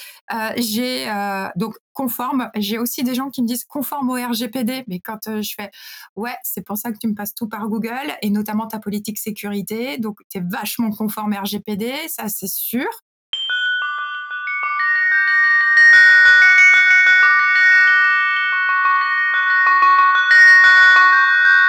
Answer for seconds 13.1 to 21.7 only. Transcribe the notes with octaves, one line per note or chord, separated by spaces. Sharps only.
G7
F#6
G7
D6
F#6
G7
F#6
C#7
D6
A#6
A#6
G6
A#6
A#6
A#6
A#6
F#6
F#6
F#6
C#7
C#7
F#6
C#7
F#6
D6
A#6
A#6
E7
G7
E7
G7
G7
C#6
C#6
C#6
A#6
A#6
F#6
A#6
C#6
C#6
C#6
F#6
A#6
A#6
F#6
F#6
C#6
G6
G6
G6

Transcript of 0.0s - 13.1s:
Euh, j'ai donc conforme. J'ai aussi des gens qui me disent conforme au RGPD, mais quand je fais ouais, c'est pour ça que tu me passes tout par Google et notamment ta politique sécurité, donc tu es vachement conforme RGPD, ça c'est sûr.